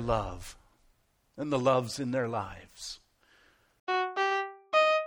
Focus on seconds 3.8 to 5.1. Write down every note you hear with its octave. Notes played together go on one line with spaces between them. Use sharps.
F#4
G4
D#5